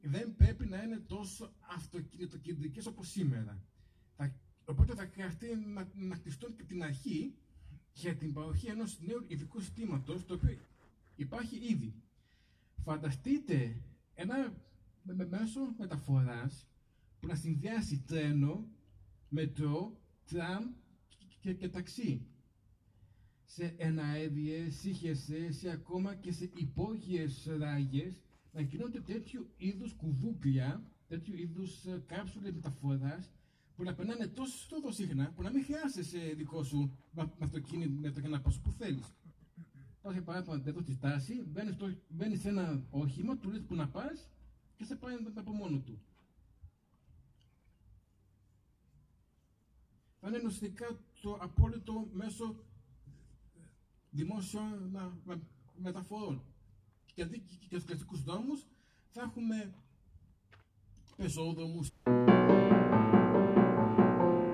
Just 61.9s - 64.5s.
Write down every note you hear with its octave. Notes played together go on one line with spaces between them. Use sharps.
B2
B1
G3
B1
A2
B1
G3
B1
A2
B1
F3